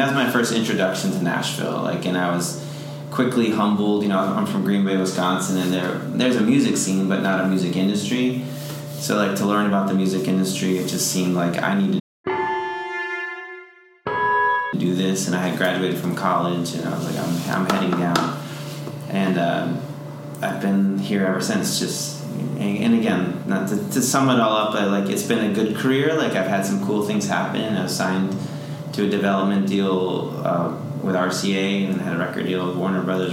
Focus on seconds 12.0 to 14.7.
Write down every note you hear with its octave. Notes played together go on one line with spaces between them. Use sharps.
F4 F#4 A5
G#4 B4 C#5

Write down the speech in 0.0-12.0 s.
That was my first introduction to Nashville. Like, and I was quickly humbled. You know, I'm from Green Bay, Wisconsin, and there there's a music scene, but not a music industry. So like to learn about the music industry, it just seemed like I need to